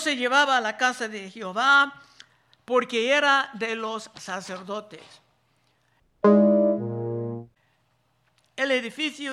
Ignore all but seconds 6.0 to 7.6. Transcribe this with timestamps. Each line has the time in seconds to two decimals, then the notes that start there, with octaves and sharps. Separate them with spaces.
6.24 G#3 D#4 E4 D5
6.79 A#2